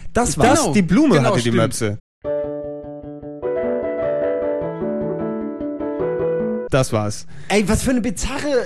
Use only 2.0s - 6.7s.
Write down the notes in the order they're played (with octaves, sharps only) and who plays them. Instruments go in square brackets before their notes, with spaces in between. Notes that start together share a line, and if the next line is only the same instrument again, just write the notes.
[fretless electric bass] D3 [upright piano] A4 D5
[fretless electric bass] D3
D3
D3
D3
D3
[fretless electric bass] D3 [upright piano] F#4 B4
[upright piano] E5
[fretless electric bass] B3 [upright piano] A4 D5
[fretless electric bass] D4 [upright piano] B4 E5
[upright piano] E5
[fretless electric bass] D3 [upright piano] A4 D5
[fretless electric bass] D4 [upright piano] B4 E5
[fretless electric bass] D4 [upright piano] A4 D5
[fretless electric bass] E3 [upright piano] E4 A4
[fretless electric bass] A3 [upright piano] D4 F#4
[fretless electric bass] E3 [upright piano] A4
[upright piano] F#4
[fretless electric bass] A3 [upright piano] E4 A4
[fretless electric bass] D4
D4
[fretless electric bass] D4 [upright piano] E4 A4
[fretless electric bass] E3 [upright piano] F#4 B4
[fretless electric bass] E3 [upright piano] F#4 B4
[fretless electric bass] A3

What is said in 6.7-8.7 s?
Das war's. Ey, was für eine bizarre.